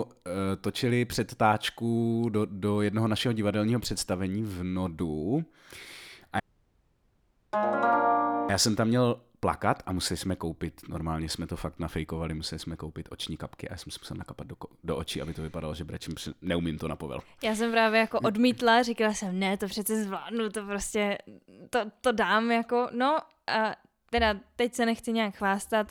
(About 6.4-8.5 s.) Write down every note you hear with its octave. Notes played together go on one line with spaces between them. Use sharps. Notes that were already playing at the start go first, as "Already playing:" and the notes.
G#3
A#2
C#4
A#3
D4